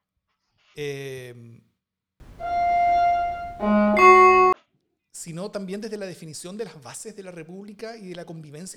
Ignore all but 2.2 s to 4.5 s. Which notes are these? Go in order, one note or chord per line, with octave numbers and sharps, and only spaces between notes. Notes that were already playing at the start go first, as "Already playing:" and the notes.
F5
G#3
F#4 C#6 C7